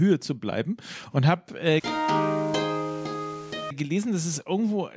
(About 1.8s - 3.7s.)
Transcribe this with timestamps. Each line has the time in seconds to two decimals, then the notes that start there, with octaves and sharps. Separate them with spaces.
1.84 D#4 A#4 F5
2.08 D#3 G#3 G4
2.54 G#4 C5 G5
3.05 G#4
3.52 D#5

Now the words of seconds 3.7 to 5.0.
gelesen, dass es irgendwo